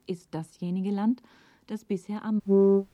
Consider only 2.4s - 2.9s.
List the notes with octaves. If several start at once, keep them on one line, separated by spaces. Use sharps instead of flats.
G3